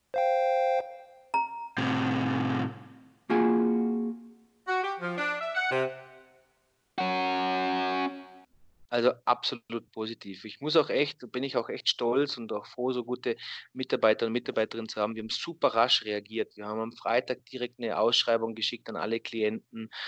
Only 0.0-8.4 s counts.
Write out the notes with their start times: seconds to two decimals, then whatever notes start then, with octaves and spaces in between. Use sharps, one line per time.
0.14 C5 F5 G5
1.34 A#5
1.78 A2 C3
3.30 A#3 C4 F4 F#4 G#4 G#5
4.68 F#4
4.83 G4
5.00 F3
5.17 D4
5.41 E5
5.55 F#5
5.71 C3
6.98 C#4 F#4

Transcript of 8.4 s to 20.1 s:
Also absolut positiv. Ich muss auch echt, bin ich auch echt stolz und auch froh, so gute Mitarbeiter und Mitarbeiterinnen zu haben. Wir haben super rasch reagiert. Wir haben am Freitag direkt eine Ausschreibung geschickt an alle Klienten.